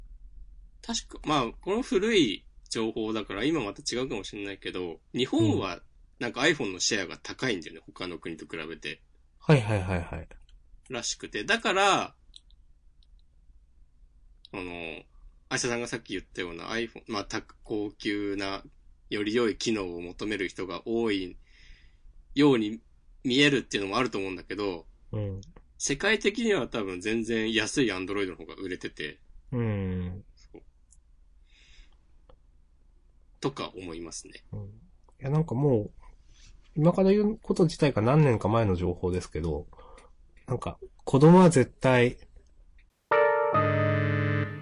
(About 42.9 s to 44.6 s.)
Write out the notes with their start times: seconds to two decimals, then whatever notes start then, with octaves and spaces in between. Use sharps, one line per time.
43.11 A4 A#4 D5
43.54 G#2 D3 D#5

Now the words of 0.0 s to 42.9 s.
確か、まあ、この古い情報だから今また違うかもしれないけど、日本は なんか iPhone のシェアが高いんだよね、他の国と比べて。はいはいはいはい。らしくて。だから、あの、アシャさんがさっき言ったような iPhone、まあ、た高級な、より良い機能を求める人が多いように見えるっていうのもあると思うんだけど、うん。世界的には多分全然安い Android の方が売れてて、うん。とか思いますね。うんいや、なんかもう、今から言うこと自体が何年か前の情報ですけど、なんか、子供は絶対